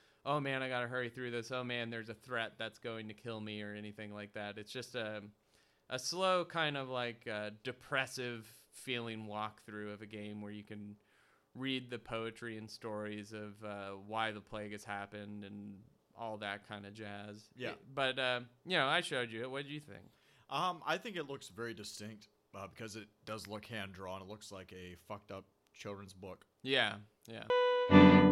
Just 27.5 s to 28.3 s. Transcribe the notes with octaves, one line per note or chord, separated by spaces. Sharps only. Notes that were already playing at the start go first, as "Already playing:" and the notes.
Already playing: B4
F#2 D3 G3 B3 D4 B4